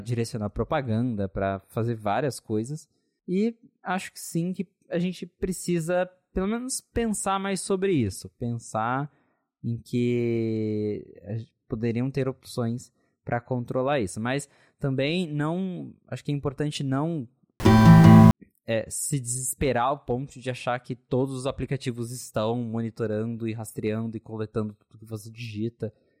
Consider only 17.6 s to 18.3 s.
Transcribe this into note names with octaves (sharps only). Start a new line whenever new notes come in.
A2 G4
E3
A2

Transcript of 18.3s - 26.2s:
é, se desesperar ao ponto de achar que todos os aplicativos estão monitorando e rastreando e coletando tudo que você digita,